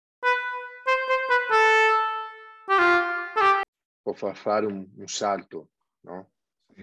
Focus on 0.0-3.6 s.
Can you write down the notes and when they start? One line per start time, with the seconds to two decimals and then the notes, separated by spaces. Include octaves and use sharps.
0.24 B4
0.87 C5
1.09 C5
1.30 B4
1.51 A4
2.69 G4
2.78 F4
3.36 A4
3.41 G4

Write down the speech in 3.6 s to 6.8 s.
può far un, un salto, ¿no?